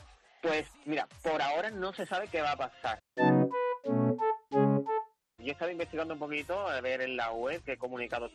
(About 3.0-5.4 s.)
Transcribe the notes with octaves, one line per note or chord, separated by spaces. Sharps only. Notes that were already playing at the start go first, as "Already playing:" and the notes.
C#3 F#3 B3 D#4 A5
B4
B2 A3 C#4
A4
C#3 G#3 C#4 G#4
A4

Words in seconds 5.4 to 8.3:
Yo he estado investigando un poquito a ver en la web qué comunicados